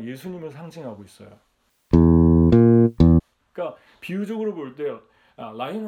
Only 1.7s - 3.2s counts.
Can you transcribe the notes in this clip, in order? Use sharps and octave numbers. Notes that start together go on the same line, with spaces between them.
E2
A#2
E2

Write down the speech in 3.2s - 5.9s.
그러니까 비유적으로 볼때 아, Lion